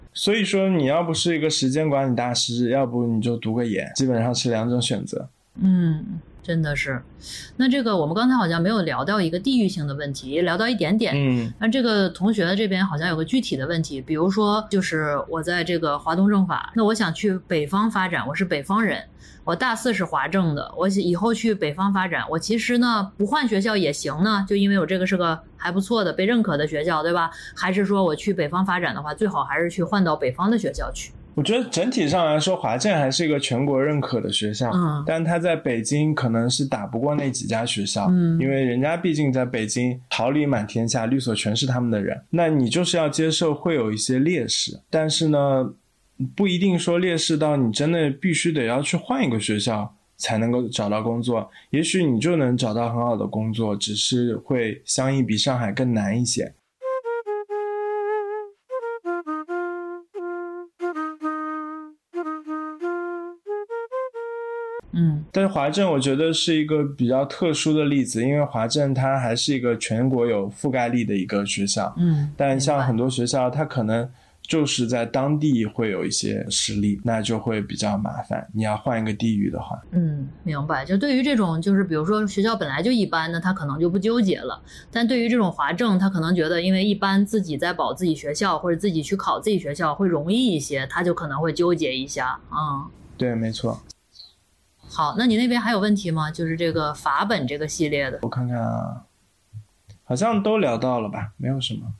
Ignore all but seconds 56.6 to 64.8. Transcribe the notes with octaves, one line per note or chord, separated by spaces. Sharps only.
C5
A#4
G#4
G#4
C5
A#4
F4
D#4
F4
G#4
F4
F4
D#4
D#4
F4
D#4
D#4
F4
G#4
A#4
C5
A#4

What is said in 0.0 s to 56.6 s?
所以说，你要不是一个时间管理大师，要不你就读个研，基本上是两种选择。嗯，真的是。那这个我们刚才好像没有聊到一个地域性的问题，聊到一点点。嗯那这个同学这边好像有个具体的问题，比如说，就是我在这个华东政法，那我想去北方发展，我是北方人，我大四是华政的，我以后去北方发展，我其实呢不换学校也行呢，就因为我这个是个还不错的被认可的学校，对吧？还是说我去北方发展的话，最好还是去换到北方的学校去。我觉得整体上来说，华建还是一个全国认可的学校，嗯。但它在北京可能是打不过那几家学校，嗯。因为人家毕竟在北京桃李满天下，律所全是他们的人，那你就是要接受会有一些劣势，但是呢，不一定说劣势到你真的必须得要去换一个学校才能够找到工作，也许你就能找到很好的工作，只是会相应比上海更难一些。